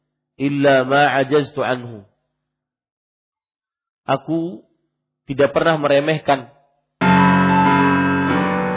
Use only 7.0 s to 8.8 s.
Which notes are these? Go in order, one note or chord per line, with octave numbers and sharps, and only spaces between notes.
F#1 F#2 C#3 F#3 A5
B5
A5
F#1 F#2 C#3 F#3 B5
D#2 D3 F#3 B3 D4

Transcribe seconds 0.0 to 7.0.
illa ma'ajaztu anhu." Aku tidak pernah meremehkan